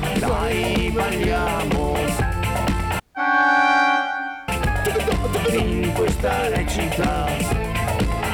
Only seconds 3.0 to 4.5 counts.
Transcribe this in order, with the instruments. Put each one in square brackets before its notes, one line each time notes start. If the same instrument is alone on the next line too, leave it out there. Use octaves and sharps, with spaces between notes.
[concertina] C#4 D4 F#5 [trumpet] G5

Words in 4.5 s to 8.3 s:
in questa recita,